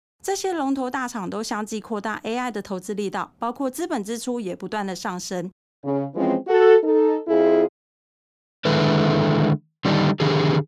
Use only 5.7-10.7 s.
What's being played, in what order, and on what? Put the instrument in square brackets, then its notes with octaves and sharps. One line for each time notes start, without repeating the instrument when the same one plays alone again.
[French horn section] C#3
E3 F3 G#3 C4 C#4
F#4 A4
D#4 A4
F2 E4 F4 G#4
[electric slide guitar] D3 D#3 G#3 E4 A4 B4
D3 D#3 G3 D4 D#4
D3 D#3 G4 G#4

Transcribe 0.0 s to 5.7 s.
这些龙头大厂都相继扩大 AI 的投资力道，包括资本支出也不断的上升。